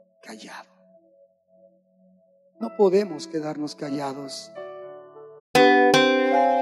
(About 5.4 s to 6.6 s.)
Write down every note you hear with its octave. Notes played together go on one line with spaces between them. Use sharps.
B3 D4 G4 B4
C4
C#5 F5 G#5